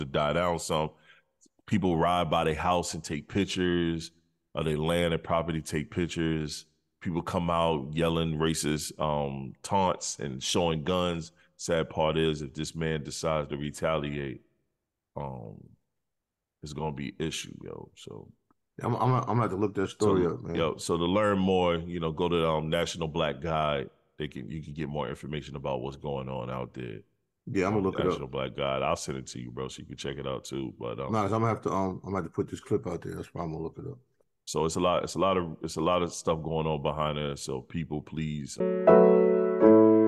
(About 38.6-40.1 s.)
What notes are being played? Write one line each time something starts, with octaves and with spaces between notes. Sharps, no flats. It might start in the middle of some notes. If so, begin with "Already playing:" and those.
Already playing: F#3 A3
F#3 A3 F#4 B4 E5
A2 A3 E4 C#5